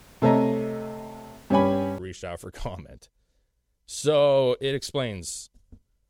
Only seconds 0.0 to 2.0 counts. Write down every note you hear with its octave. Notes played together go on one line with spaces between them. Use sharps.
C3 A3 A4 C#5 D#5 A#5
G2 C#4 G4 C#5 G#5 B5